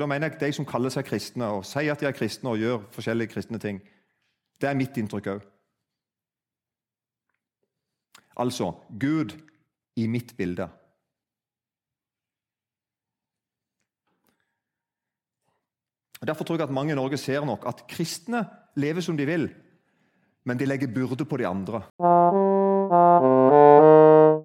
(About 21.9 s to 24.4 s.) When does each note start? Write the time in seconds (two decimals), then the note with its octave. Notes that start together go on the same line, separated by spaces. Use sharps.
22.01 F3
22.31 G3
22.90 F3
23.20 C3
23.50 D3
23.79 D#3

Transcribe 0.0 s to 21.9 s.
Da mener jeg de som kaller seg kristne og sier at de er kristne og gjør forskjellige kristne ting. Det er mitt inntrykk òg. Altså Gud i mitt bilde. Derfor tror jeg at mange i Norge ser nok at kristne lever som de vil, men de legger byrde på de andre.